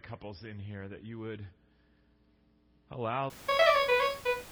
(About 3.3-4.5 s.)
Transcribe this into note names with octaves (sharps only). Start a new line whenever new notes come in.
C#5
E5
D5
C#5
B4
C#5
B4